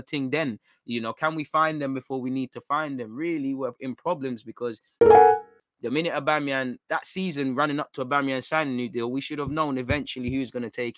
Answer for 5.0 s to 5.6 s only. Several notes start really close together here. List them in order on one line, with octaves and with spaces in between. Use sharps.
A#4 A4 G#5 F#5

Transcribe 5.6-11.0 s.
the minute Aubameyang that season running up to Aubameyang signing a new deal, we should have known eventually who's going to take